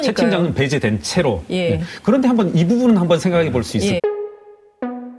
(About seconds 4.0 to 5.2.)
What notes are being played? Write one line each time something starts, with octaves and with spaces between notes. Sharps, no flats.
G#4
B3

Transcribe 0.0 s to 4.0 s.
최 팀장은 배제된 채로 예. 네. 그런데 한번 이 부분은 한번 생각해 볼 수 있을 예.